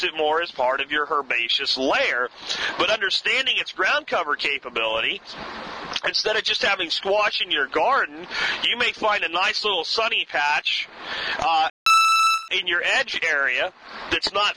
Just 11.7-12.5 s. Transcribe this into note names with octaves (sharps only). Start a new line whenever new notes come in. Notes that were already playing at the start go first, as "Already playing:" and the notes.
E6